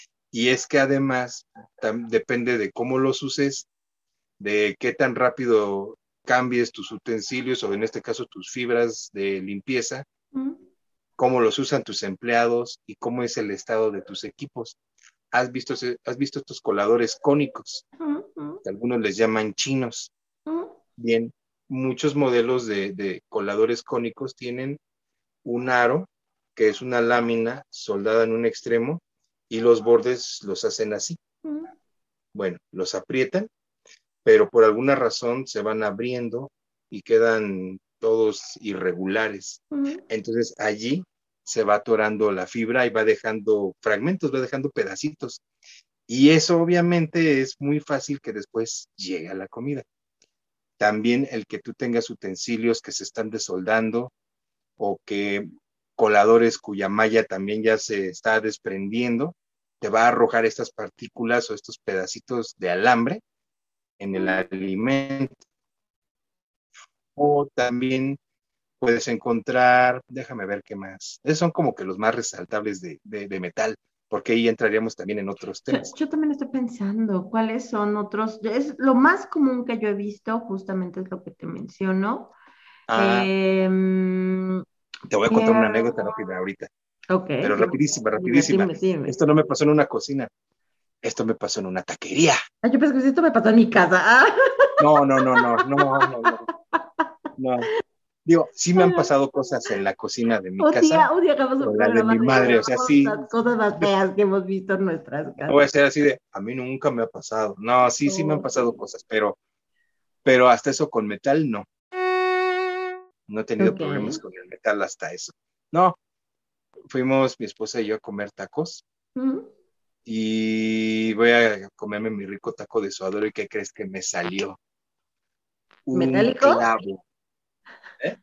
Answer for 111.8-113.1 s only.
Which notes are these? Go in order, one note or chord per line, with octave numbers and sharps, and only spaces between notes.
F#4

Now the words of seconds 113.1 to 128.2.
No he tenido Ok. problemas con el metal hasta eso. No, fuimos mi esposa y yo a comer tacos Mm, y voy a comerme mi rico taco de suadero y ¿qué crees que me salió? Un ¿Metálico? clavo. ¿Eh?